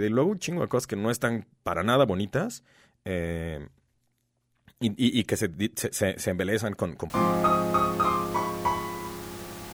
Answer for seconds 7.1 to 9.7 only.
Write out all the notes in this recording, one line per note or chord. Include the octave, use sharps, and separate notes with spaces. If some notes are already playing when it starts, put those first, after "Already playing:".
G#2 F3 G#3 C4 C6 D6
C#6 D#6
C#6 D#6
D#6
C6 D6
B5 C#6
B5 C#6